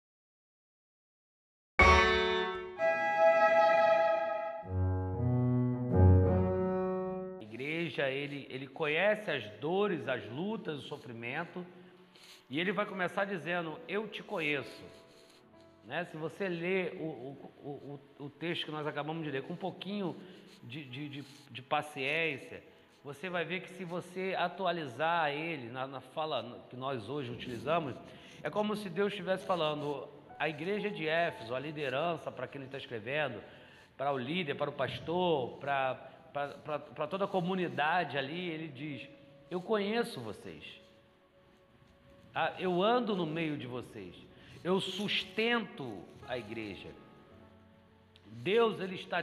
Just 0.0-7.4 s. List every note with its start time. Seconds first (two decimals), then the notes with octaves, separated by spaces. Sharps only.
1.79 F#3 A3 F#4 C#7
2.79 E5 G#5
4.65 F#2
5.18 B2
5.90 F#2
6.27 F#3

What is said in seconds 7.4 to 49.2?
igreja, ele, ele conhece as dores, as lutas, o sofrimento, e ele vai começar dizendo: Eu te conheço. Né? Se você ler o, o, o, o texto que nós acabamos de ler com um pouquinho de, de, de, de paciência, você vai ver que se você atualizar ele na, na, fala que nós hoje utilizamos, é como se Deus estivesse falando, a igreja de Éfeso, a liderança para quem ele está escrevendo, para o líder, para o pastor, para, toda a comunidade ali, ele diz: Eu conheço vocês, ah, eu ando no meio de vocês, eu sustento a igreja. Deus ele está